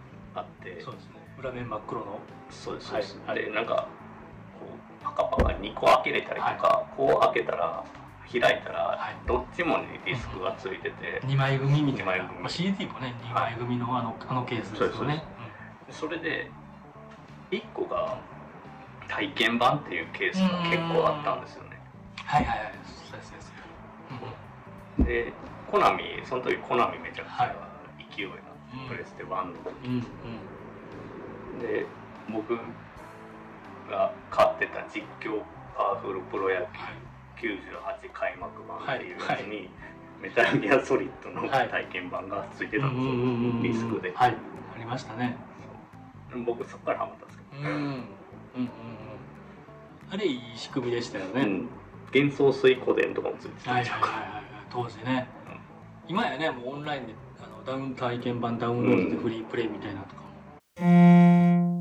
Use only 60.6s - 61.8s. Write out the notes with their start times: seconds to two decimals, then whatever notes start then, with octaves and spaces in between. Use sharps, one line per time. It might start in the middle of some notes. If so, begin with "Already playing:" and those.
60.80 F3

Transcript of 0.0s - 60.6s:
あって、うん、そうですね。裏面真っ黒の。そうです。そうです、はい、でなんか こうパカパカ2個開けれたりとか、はい、こう開けたら 開いたら、どっちもにディスクがついてて、うん、2枚組みたいな。枚組、まあ、CD もね2枚組のあの,、あのケースですよね。それで 1個が 体験版っていうケースが結構あったんですよねはいはいはい。そうですねでコナミその時コナミめちゃくちゃ勢いが、プレステ1の時、うん うん、で僕が買ってた実況パワフルプロ野 球98開幕版っていうやつに、はいはい、メタルギアソリッドの体験版がついてたんですよ、ディスクで、はい、ありましたね。僕そこからハマったんですけど、うんうんうん。あれいい仕組みでしたよね、うん、幻想水湖伝とかもついてたんですよ、はいはいはい。当時ね、うん、今やねもうオンラインであのダウン体験版ダウンロードでフリープレイみたいなとかも